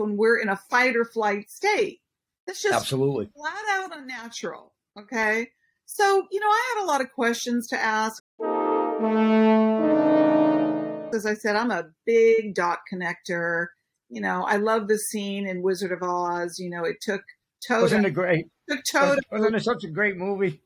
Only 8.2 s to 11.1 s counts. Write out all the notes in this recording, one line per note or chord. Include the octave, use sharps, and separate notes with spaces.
A#3 C4 D#4 F4 G4 A4
A3
F#2 C#3 E3 A3 D4 D#4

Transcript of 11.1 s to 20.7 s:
As I said, I'm a big dot connector. You know, I love the scene in Wizard of Oz. You know, it took Toto. Wasn't it great? Toto. Wasn't it such a great movie?